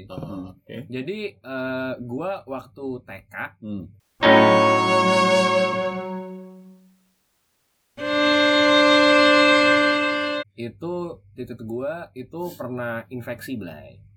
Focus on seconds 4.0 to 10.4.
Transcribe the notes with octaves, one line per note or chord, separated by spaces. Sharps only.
A2 F#3 C#4 D#4 C#5
D4 C5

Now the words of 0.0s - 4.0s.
Oh, Oke. Jadi eh, gua waktu TK Hmm.